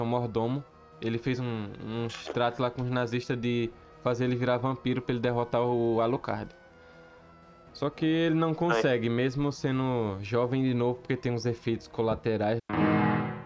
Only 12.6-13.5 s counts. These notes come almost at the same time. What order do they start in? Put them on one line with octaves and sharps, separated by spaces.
G#2 E2 D#3 G#3 B2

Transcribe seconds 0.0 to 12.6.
o mordomo. Ele fez um, um trato lá com os nazistas de fazer ele virar vampiro pra ele derrotar o Alucard. Só que ele não consegue, mesmo sendo jovem de novo, porque tem uns efeitos colaterais